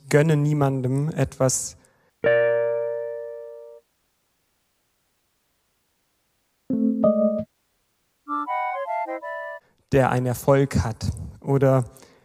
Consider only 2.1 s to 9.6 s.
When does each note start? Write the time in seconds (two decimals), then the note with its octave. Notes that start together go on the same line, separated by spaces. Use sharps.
2.24 A#4 D5
6.70 A3 C4
7.04 G#3 A3 D5 D#5
8.27 D4 D6 E6 F6
8.46 D#5 F#5 G5 B5
8.73 C#5 C6
8.85 E5 F5 A5
9.06 E4 C5 D#5 G5
9.21 D5 E5 B5